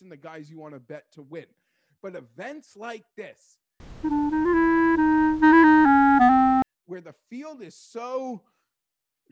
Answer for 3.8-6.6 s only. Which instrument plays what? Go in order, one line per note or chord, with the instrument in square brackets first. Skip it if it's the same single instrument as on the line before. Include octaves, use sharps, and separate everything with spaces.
[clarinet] D#4
D4
D#4
F4
E4
D#4
D#4
E4
D#4
C#4
B3
C4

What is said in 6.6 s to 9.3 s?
where the field is so,